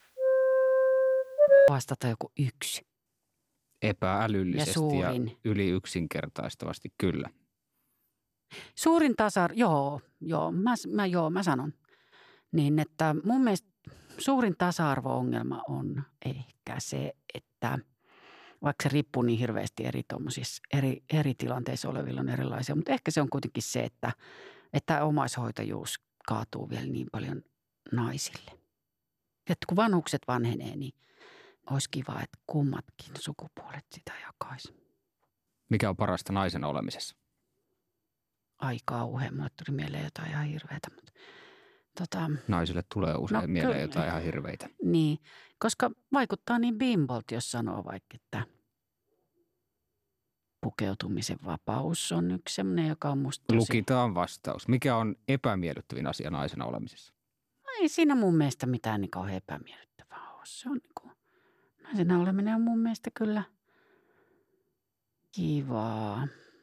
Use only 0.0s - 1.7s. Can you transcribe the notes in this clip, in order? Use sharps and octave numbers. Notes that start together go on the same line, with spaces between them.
C5
D5
C#5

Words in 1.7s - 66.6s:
vastata joku yksi. Epäälyllisesti Ja suurin. ja yli yksinkertaistavasti kyllä. Suurin tasa joo, joo, mä, mä, joo, mä sanon. Niin, että mun mielestä suurin tasa-arvo-ongelma on ehkä se, että vaikka se riippuu niin hirveästi eri, eri, eri tilanteissa olevilla on erilaisia, mutta ehkä se on kuitenkin se, että, että omaishoitajuus kaatuu vielä niin paljon naisille. Että kun vanhukset vanhenee, niin olisi kiva, että kummatkin sukupuolet sitä jakaisi. Mikä on parasta naisen olemisessa? Ai kauhean, mulle tuli mieleen jotain ihan hirveätä, mutta tota, Naisille tulee usein No, mieleen kyllä. jotain ihan hirveitä. niin, koska vaikuttaa niin bimbolta, jos sanoo vaikka, että pukeutumisen vapaus on yksi sellainen, joka on musta tosi... Lukitaan vastaus. Mikä on epämiellyttävin asia naisena olemisessa? Ei siinä mun mielestä mitään niin kauhean epämiellyttävää ole. Se on niin kuin, naisena oleminen on mun mielestä kyllä kivaa.